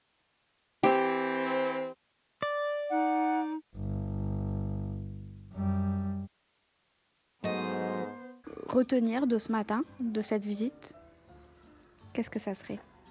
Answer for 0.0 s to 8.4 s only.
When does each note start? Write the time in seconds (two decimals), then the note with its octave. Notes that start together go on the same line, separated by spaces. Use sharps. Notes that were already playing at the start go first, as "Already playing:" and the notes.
0.83 E3 C4 G4
2.42 D5
2.90 D#4 F#5
3.76 G1
5.53 F#2 G3
7.44 G#2 F#3 A3 B3 C5 D#5